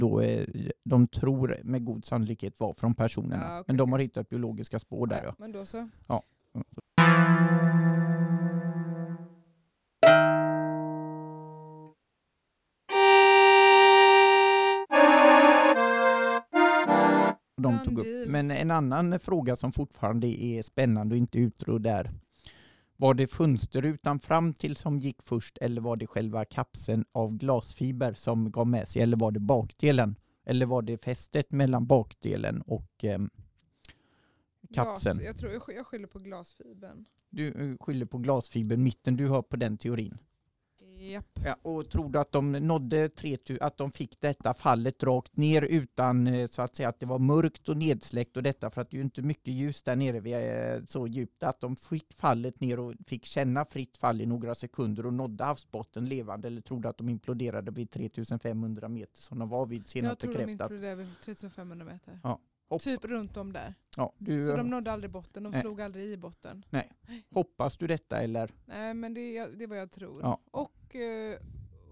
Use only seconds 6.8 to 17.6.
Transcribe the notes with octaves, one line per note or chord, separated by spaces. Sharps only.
E3 F3 A6
D#3 E5
G4 A#5
C4 D4 D#4 C#5 D5 G#5
A#3 C5
D#4 F4 F5
E3 G3 A#3 D4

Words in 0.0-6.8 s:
då eh, de tror med god sannolikhet var från personerna. Ja, okej, Men de har hittat biologiska spår där. Ja. Men då så. Så